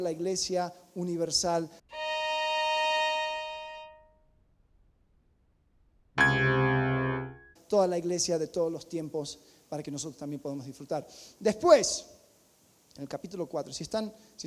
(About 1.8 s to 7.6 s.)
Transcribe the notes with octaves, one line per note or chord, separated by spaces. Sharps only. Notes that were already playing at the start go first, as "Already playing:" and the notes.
D#5 A#5
C#2 C3 G#6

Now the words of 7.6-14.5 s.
toda la iglesia de todos los tiempos, para que nosotros también podamos disfrutar. Después, en el capítulo 4, si están, si